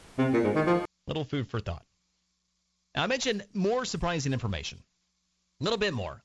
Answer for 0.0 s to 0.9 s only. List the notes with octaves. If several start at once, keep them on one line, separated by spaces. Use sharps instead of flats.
C3
A#2
G#2
D#3
F3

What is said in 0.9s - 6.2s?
Little food for thought. Now, I mentioned more surprising information. A little bit more.